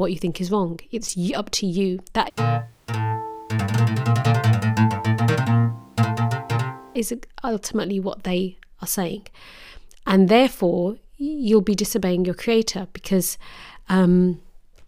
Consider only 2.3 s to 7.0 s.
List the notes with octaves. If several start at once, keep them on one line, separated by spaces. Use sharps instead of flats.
A#2 D3
A#2
A2
A2
G2
A2
C3
A#2
A2
C3
A#2
C3
A#2 D3
C3
A2
G2
A2
A2
G2
A2
A#2
D#3 G3
C3
A#2
A#2
A2
A#2
C3
A#2 D3
C3